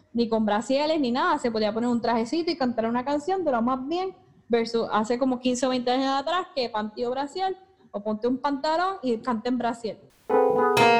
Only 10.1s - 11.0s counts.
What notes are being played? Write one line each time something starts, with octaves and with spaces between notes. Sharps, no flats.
C4 G#4 A4 B4 F#5
B3 G#4
A#3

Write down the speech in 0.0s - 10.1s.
ni con brasieles ni nada, se podía poner un trajecito y cantar una canción de lo más bien, versus hace como 15 o 20 años atrás que pantío brasiel o ponte un pantalón y cante en brasiel.